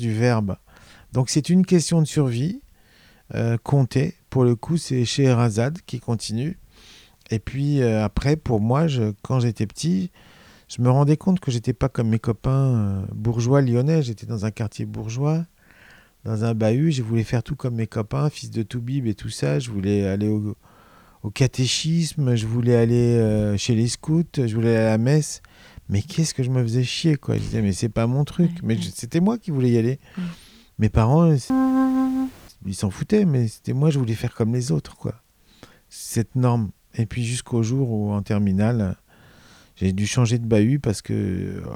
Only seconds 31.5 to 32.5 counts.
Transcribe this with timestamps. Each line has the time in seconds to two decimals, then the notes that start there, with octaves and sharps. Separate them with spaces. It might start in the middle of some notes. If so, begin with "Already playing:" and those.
Already playing: C4